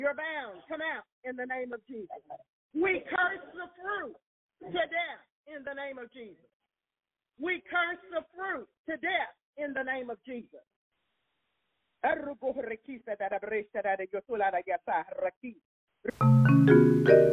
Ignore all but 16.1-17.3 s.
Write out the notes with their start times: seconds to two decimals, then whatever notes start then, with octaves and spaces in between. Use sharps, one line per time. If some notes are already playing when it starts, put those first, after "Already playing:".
16.21 C3 A3
16.45 D#3 C#4
16.68 B3 F4 F#4 G#4
17.06 F#4 G4 A#4 D5 D#5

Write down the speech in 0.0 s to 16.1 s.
You're bound. Come out in the name of Jesus. We curse the fruit to death in the name of Jesus. We curse the fruit to death in the name of Jesus.